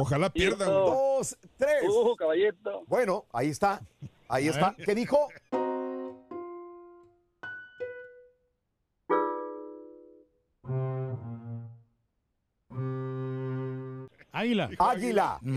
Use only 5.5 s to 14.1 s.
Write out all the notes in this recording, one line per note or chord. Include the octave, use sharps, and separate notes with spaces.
C4 F#4 D#5 A#5
F4
F#6
B4
D#4 F4 G#4 B4 D5 E6
C3
A#2
C3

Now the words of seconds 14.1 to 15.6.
Águila. Águila.